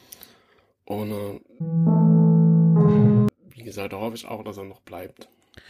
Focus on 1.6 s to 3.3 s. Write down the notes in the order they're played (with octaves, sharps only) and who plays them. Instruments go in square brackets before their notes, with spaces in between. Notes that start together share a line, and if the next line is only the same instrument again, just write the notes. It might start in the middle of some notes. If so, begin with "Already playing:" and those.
Already playing: [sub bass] E3
[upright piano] A3
[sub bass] D3 [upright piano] G#3
[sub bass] A2
B2
B2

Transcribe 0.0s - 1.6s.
Und äh,